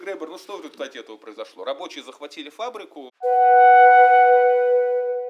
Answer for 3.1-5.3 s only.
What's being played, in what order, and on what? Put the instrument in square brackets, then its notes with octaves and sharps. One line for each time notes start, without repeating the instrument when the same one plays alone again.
[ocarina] B4 [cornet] F#5